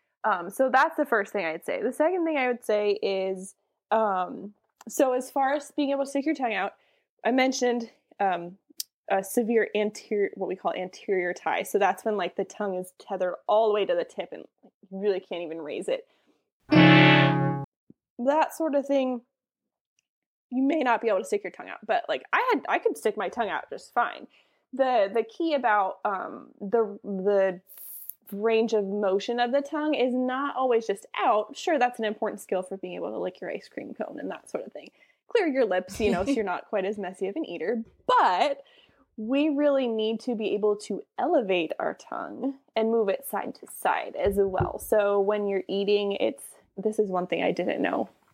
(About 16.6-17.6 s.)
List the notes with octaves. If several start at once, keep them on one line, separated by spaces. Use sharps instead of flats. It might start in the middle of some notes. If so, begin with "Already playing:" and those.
E2 C#3 F3 A3 D4 D#4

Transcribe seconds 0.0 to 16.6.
Um, so that's the first thing I'd say. The second thing I would say is um, so as far as being able to stick your tongue out, I mentioned um, a severe anterior, what we call anterior tie. So that's when like the tongue is tethered all the way to the tip and you really can't even raise it.